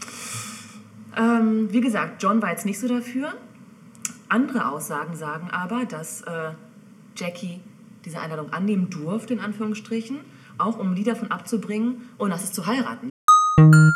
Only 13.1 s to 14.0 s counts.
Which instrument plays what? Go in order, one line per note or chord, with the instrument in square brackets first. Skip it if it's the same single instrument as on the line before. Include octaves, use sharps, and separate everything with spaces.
[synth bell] D#6
[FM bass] D#3
[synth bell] F6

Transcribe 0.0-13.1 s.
Ähm, wie gesagt, John war jetzt nicht so dafür. Andere Aussagen sagen aber, dass äh, Jackie diese Einladung annehmen durfte, in Anführungsstrichen, auch um Lee davon abzubringen, Onassis zu heiraten.